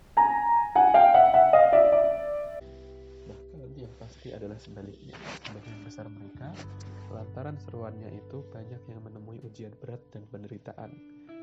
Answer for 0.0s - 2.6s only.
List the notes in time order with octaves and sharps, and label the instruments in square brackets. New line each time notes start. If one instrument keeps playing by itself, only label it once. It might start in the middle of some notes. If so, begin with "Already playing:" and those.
[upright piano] G#5 A#5
F#5 G#5
F5 G5
E5 F#5
E5 F#5
D#5 F5
D5 E5
D5 E5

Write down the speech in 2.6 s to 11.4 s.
Bahkan yang pasti adalah sebaliknya. Sebagian besar mereka, lantaran seruannya itu banyak yang menemui ujian berat dan penderitaan